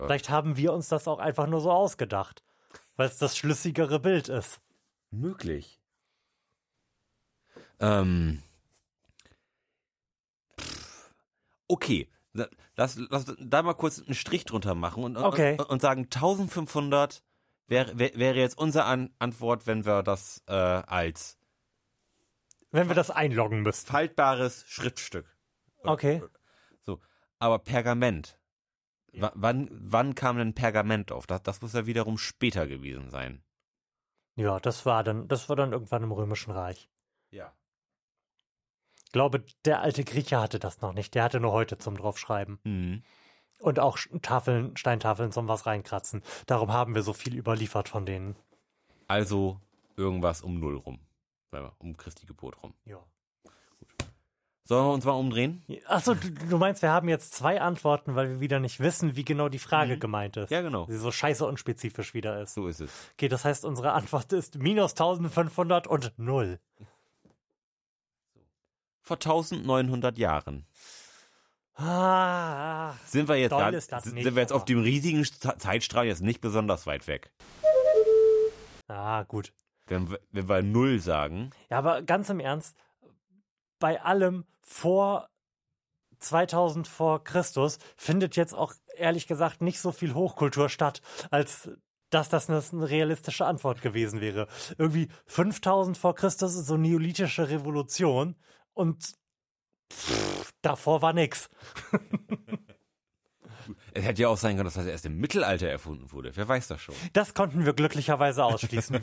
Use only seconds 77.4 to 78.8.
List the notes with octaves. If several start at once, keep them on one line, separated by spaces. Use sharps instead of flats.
D#5
C5
D#5
A4
A4